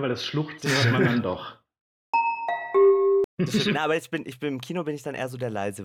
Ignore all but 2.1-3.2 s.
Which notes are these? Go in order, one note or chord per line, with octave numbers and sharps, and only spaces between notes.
A#5
F5
G4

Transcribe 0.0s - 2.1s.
weil das Schluchzen hört man dann doch.